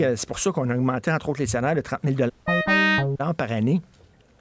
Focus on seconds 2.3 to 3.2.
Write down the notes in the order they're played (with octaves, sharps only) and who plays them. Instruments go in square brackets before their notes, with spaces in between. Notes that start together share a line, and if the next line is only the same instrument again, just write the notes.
[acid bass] F3 [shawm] D#5
[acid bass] G3 [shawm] D#4
[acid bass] C#3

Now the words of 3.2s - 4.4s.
par année.